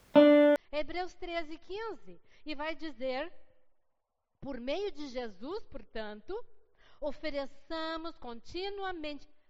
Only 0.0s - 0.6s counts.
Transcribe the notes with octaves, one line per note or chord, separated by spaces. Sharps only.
D4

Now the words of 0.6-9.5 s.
Hebreus 13, 15. E vai dizer: por meio de Jesus, portanto, ofereçamos continuamente,